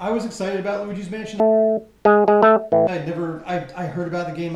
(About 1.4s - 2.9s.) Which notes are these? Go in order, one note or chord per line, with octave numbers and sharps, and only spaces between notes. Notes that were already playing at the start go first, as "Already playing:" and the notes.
Already playing: A3
G#3
G#3
A3
A2 E3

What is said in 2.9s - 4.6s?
I'd never, I, I heard about the game.